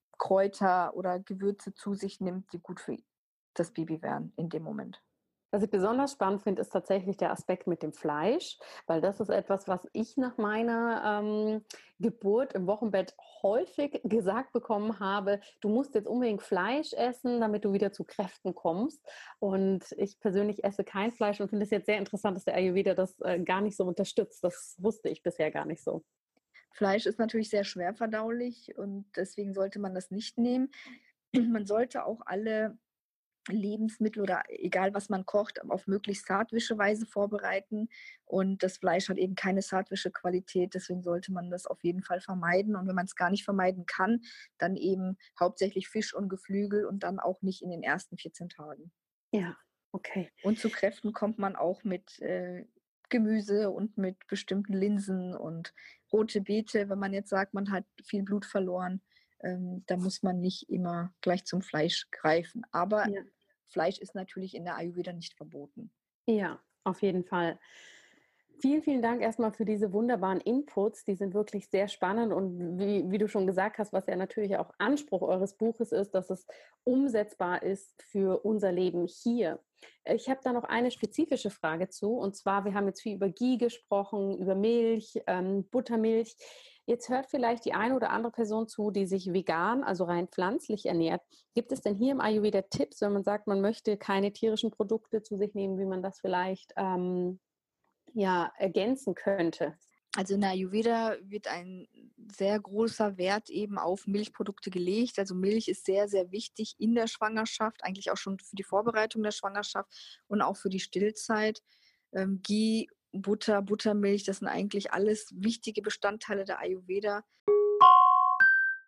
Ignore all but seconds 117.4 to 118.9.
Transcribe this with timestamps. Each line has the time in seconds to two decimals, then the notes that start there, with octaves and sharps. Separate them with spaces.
117.48 G#4
117.81 F#5 C6 C#6
118.40 G6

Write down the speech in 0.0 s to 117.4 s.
Kräuter oder Gewürze zu sich nimmt, die gut für das Baby wären in dem Moment. Was ich besonders spannend finde, ist tatsächlich der Aspekt mit dem Fleisch, weil das ist etwas, was ich nach meiner ähm, Geburt im Wochenbett häufig gesagt bekommen habe. Du musst jetzt unbedingt Fleisch essen, damit du wieder zu Kräften kommst. Und ich persönlich esse kein Fleisch und finde es jetzt sehr interessant, dass der Ayurveda das äh, gar nicht so unterstützt. Das wusste ich bisher gar nicht so. Fleisch ist natürlich sehr schwer verdaulich und deswegen sollte man das nicht nehmen. Man sollte auch alle Lebensmittel oder egal was man kocht, auf möglichst saatwische Weise vorbereiten. Und das Fleisch hat eben keine saatwische Qualität, deswegen sollte man das auf jeden Fall vermeiden. Und wenn man es gar nicht vermeiden kann, dann eben hauptsächlich Fisch und Geflügel und dann auch nicht in den ersten 14 Tagen. Ja, okay. Und zu Kräften kommt man auch mit äh, Gemüse und mit bestimmten Linsen und rote Beete, wenn man jetzt sagt, man hat viel Blut verloren Ähm, da muss man nicht immer gleich zum Fleisch greifen. Aber ja. Fleisch ist natürlich in der Ayurveda nicht verboten. Ja, auf jeden Fall. Vielen, vielen Dank erstmal für diese wunderbaren Inputs. Die sind wirklich sehr spannend und wie, wie, du schon gesagt hast, was ja natürlich auch Anspruch eures Buches ist, dass es umsetzbar ist für unser Leben hier. Ich habe da noch eine spezifische Frage zu und zwar, wir haben jetzt viel über Ghee gesprochen, über Milch, ähm, Buttermilch. Jetzt hört vielleicht die eine oder andere Person zu, die sich vegan, also rein pflanzlich ernährt. Gibt es denn hier im Ayurveda Tipps, wenn man sagt, man möchte keine tierischen Produkte zu sich nehmen, wie man das vielleicht ähm, ja, ergänzen könnte? Also in der Ayurveda wird ein sehr großer Wert eben auf Milchprodukte gelegt. Also Milch ist sehr, sehr wichtig in der Schwangerschaft, eigentlich auch schon für die Vorbereitung der Schwangerschaft und auch für die Stillzeit. Ähm, Ghee, Butter, Buttermilch, das sind eigentlich alles wichtige Bestandteile der Ayurveda,